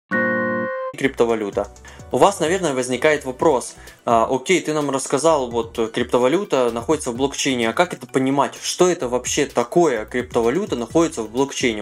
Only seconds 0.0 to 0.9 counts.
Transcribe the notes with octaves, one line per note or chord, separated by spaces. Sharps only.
G2 A#2 C5 C#6 F#6 A#6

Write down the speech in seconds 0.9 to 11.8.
криптовалюта. У вас, наверное, возникает вопрос, а, окей, ты нам рассказал, вот криптовалюта находится в блокчейне, а как это понимать, что это вообще такое криптовалюта находится в блокчейне?